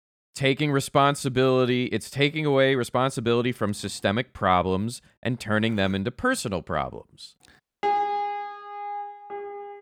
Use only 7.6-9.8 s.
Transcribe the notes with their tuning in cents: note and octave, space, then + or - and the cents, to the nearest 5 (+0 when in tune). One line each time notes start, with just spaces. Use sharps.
G#4 -25
G#4 -40